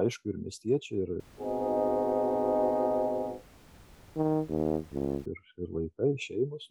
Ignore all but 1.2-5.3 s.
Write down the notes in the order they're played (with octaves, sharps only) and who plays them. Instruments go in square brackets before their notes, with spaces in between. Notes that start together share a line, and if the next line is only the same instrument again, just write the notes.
[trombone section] G#2 B2 C4 D#4 F#4 G#4
[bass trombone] D#3
D#2
C#2